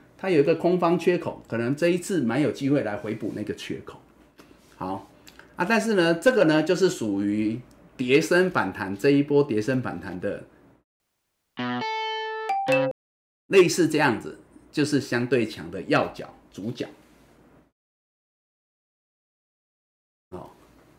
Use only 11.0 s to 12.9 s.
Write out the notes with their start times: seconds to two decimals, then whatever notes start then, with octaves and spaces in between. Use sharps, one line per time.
11.59 B2
11.81 A4
12.49 G5
12.68 C#3 C5 E7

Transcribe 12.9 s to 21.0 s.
类似这样子，就是相对强的要角。主角，